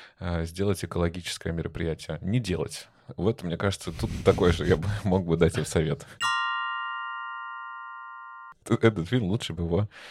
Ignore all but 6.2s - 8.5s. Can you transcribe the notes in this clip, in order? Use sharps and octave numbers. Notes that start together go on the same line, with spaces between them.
A#5 C6 D6 F6 A#6 F7